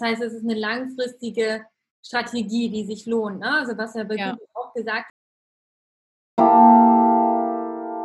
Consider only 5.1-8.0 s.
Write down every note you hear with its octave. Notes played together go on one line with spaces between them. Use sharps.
A#3 E4 G4 A4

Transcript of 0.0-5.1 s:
heißt, es ist eine langfristige Strategie, die sich lohnt. Ne? Also was ja, ja. auch gesagt